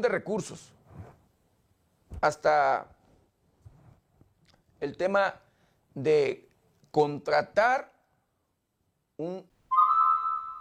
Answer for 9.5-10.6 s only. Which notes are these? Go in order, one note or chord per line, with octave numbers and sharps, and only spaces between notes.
C6
D#6
D6
E6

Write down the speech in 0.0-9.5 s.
de recursos hasta el tema de contratar un